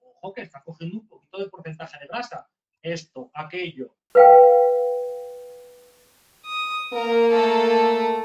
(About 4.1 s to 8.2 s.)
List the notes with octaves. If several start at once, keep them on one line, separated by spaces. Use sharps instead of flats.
B4 F5 G5
D#6
A#3 A#4
A3 A4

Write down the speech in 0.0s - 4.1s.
Ojo que está cogiendo un poquito de porcentaje de grasa. Esto, aquello,